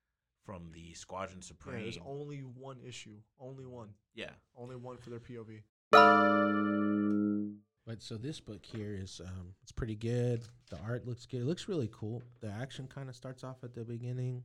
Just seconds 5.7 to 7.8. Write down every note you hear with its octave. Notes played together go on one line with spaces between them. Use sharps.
G#2 A4 D5 F5 B5 E6 F6